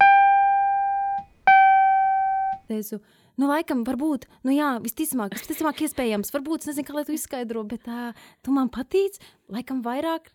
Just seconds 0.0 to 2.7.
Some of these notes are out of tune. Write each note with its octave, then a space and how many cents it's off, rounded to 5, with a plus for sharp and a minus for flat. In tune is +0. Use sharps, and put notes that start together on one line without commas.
G5 +20
G5 -25